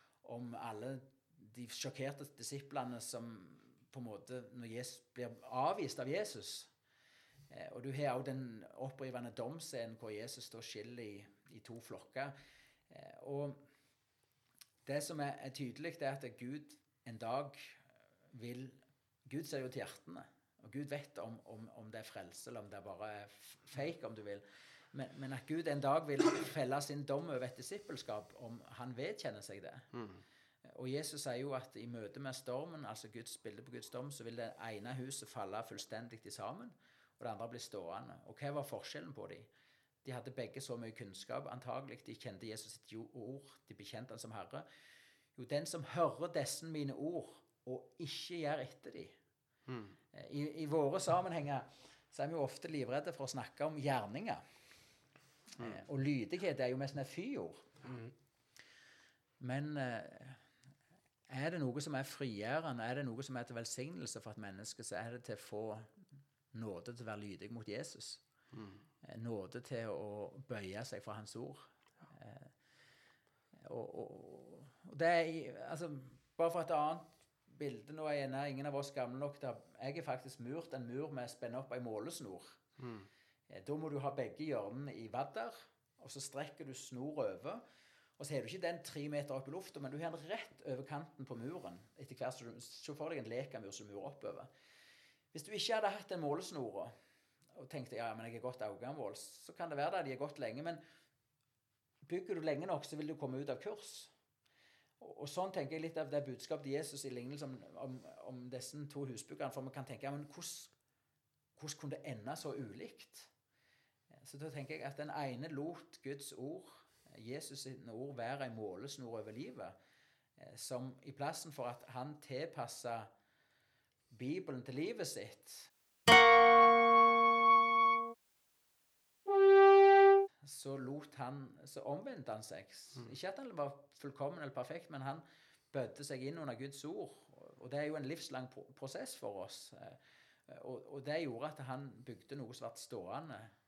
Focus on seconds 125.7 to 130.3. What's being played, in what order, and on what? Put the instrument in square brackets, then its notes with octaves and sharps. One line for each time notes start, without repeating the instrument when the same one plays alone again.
[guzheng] A#3 F#5 [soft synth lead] C#6
[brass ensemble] G4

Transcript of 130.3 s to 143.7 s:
så lot han, så omvendte han seg. Ikke at han var fullkommen eller perfekt, men han bødde seg inn under Guds ord. Og det er jo en livslang prosess for oss. Eh, Og, og det gjorde at han bygde noe som ble stående.